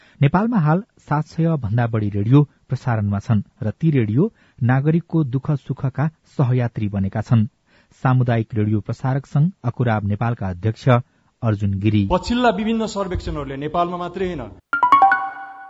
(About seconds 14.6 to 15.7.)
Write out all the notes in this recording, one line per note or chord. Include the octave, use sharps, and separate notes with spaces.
F6
B5
C#6
G5
F#6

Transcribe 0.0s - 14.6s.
नेपालमा हाल सात सय भन्दा बढ़ी रेडियो प्रसारणमा छन् र ती रेडियो नागरिकको दुःख सुखका सहयात्री बनेका छन्। सामुदायिक रेडियो प्रसारक संघ अकुराब नेपालका अध्यक्ष अर्जुन गिरी। पछिल्ला विभिन्न सर्वेक्षणहरूले नेपालमा मात्रै होइन